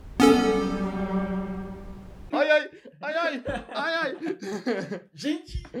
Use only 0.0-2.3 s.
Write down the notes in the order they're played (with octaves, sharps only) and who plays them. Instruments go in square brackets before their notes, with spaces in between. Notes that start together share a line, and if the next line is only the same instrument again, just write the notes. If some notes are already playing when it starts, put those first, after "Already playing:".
[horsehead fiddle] F#3 G3 [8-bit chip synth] B3 C#4 A4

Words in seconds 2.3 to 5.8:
Ai, ai, ai, ai, ai, ai. Gente,